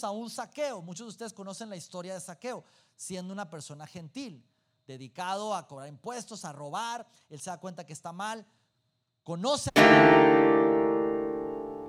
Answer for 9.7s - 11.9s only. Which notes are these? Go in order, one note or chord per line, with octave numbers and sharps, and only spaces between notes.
D3 E3 A3 A#3 D#4 G4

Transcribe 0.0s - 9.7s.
a un saqueo, muchos de ustedes conocen la historia de saqueo, siendo una persona gentil dedicado a cobrar impuestos, a robar, él se da cuenta que está mal, conoce